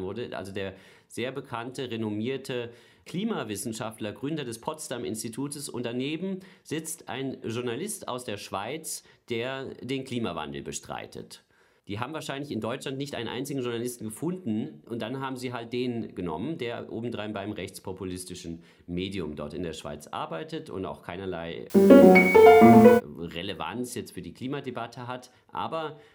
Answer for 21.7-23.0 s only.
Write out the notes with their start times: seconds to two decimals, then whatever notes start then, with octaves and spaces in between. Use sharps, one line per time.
21.74 G3
21.90 C#4
22.02 F#3
22.15 C#7
22.35 A4
22.46 F5
22.61 A#2
22.73 A3
22.84 B4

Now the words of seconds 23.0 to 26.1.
Relevanz jetzt für die Klimadebatte hat. Aber